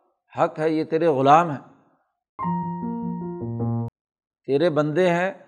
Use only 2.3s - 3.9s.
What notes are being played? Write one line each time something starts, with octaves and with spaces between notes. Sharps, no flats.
C6
F3 A#5
F3
A#3
F3
F4
A#2
A#2